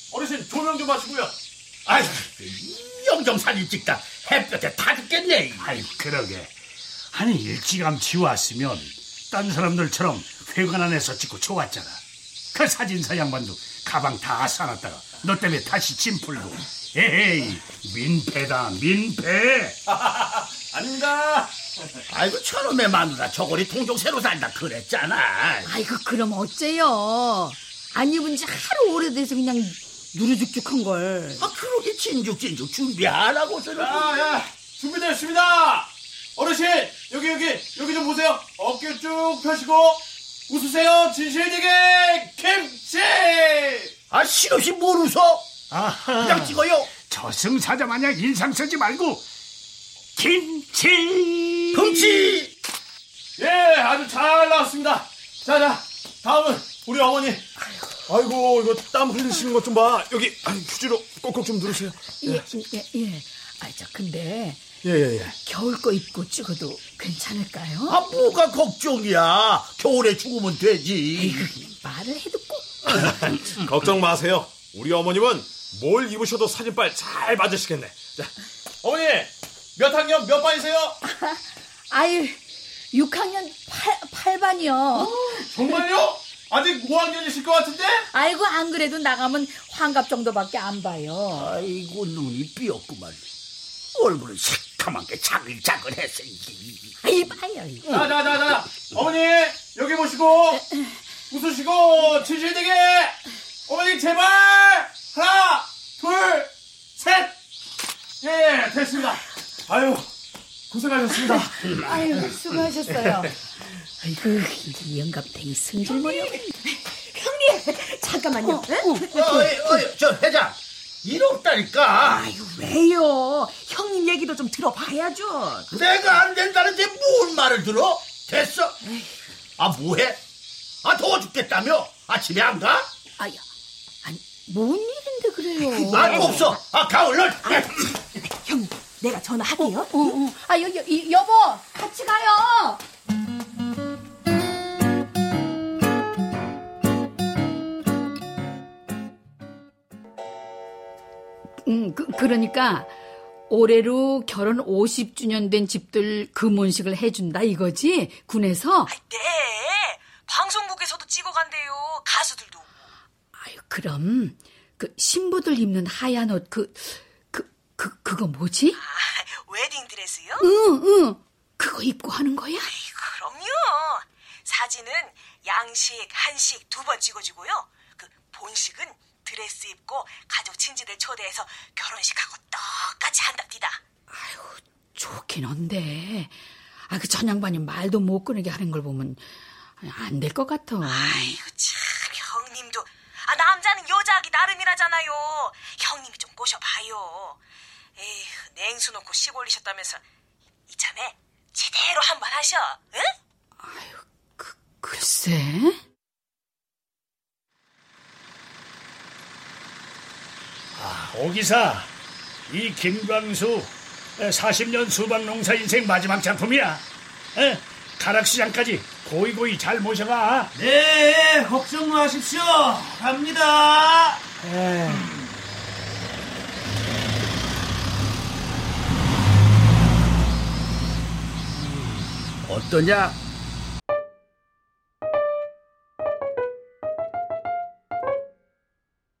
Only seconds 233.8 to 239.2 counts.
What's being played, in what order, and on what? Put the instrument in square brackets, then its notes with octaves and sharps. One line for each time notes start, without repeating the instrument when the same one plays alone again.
[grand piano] D5
D#5
D5
D#5
D5
C#5
B4
D#5
E5
F5
E5
F5
F5
C5
C#5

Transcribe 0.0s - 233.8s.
어르신 조명 좀 하시고요. 아이 영정 사진 찍다. 햇볕에 다 아이 그러게 아니 일찌감치 왔으면 딴 사람들처럼 회관 안에서 찍고 좋았잖아. 그 사진사 양반도 가방 다 싸놨다가 너 때문에 다시 짐 풀고. 에헤이 민폐다 민폐. 아닙니다 아이고 저놈의 마누라 저고리 통종 새로 산다 그랬잖아. 아이고 그럼 어째요? 안 입은 지 하루 오래돼서 그냥 누르죽죽한 걸. 아 그러게 진죽진죽 준비하라고 서는 야야 준비됐습니다. 어르신 여기 여기 여기 좀 보세요. 어깨 쭉 펴시고 웃으세요. 진실되게 김치 아 실없이 뭘 웃어? 아하. 그냥 찍어요. 저승사자 마냥 인상 쓰지 말고 김치 금치 예 아주 잘 나왔습니다. 자자 다음은 우리 어머니. 아이고 이거 땀 흘리시는 것좀 봐. 여기 휴지로 꼭꼭 좀 누르세요. 예, 예, 예. 아, 저 근데 예예예 겨울 거 입고 찍어도 괜찮을까요? 아 뭐가 걱정이야 겨울에 죽으면 되지 에이구, 말을 해도 꼭. 걱정 마세요. 우리 어머님은 뭘 입으셔도 사진빨 잘 받으시겠네. 자, 어머니 몇 학년 몇 반이세요? 아유, 6학년 8, 8반이요. 정말요? 아직 5학년이실 것 같은데? 아이고, 안 그래도 나가면 환갑 정도밖에 안 봐요. 아이고 눈이 삐었구만 얼굴은 새카만 게 자글자글했어 아이, 봐요. 자, 자, 자, 자. 어머니 여기 보시고 웃으시고 진실되게 어머니 제발 하나 둘 셋. 예, 됐습니다. 아유 고생하셨습니다. 아유, 수고하셨어요. 아이고, 이 영감탱이 승질머리. 형님 잠깐만요. 어, 어이 어이 저 회장 이렇다니까 아유 왜요? 형님 얘기도 좀 들어봐야죠. 내가 안 된다는데 뭘 말을 들어 됐어 아 뭐해 아 더워 죽겠다며 아침에 안 가? 아야, 아니, 뭔 일인데 그래요? 아 없어 아가 얼른 형님 내가 전화할게요. 어, 어. 아, 여, 여, 이- 여보, 같이 가요. 음, 그, 그러니까 올해로 결혼 50주년 된 집들 금혼식을 해준다 이거지? 군에서? 네. 방송국에서도 찍어간대요. 가수들도. 아유, 그럼 그 신부들 입는 하얀 옷 그, 그, 그, 그거 뭐지? 아, 웨딩 드레스요? 응, 응. 그거 입고 하는 거야? 그럼요. 사진은 양식, 한식 두번 찍어주고요. 그 본식은 드레스 입고 가족 친지들 초대해서 결혼식하고 똑같이 한답니다. 좋긴 한데, 아, 그 전양반이 말도 못 꺼내게 하는 걸 보면 안될것 같아. 아이고 참 형님도 아 남자는 여자하기 나름이라잖아요. 형님이 좀 꼬셔봐요. 에휴 냉수 놓고 식 올리셨다면서 이참에 제대로 한번 하셔. 응? 그, 글쎄. 오기사 이 김광수 40년 수박 농사 인생 마지막 작품이야 에? 가락시장까지 고이고이 잘 모셔가 네, 걱정 마십시오. 갑니다. 어떠냐